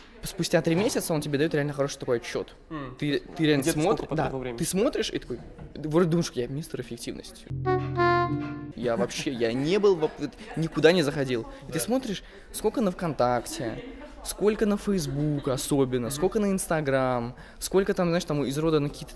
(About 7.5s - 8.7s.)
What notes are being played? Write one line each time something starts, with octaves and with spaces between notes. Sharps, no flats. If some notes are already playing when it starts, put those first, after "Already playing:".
Already playing: F1
D4 F#4
A#3 F4
D3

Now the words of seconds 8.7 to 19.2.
Я вообще, я не был, никуда не заходил. И ты смотришь, сколько на ВКонтакте, сколько на Facebook особенно, сколько на Instagram, сколько там, знаешь, там из рода на какие-то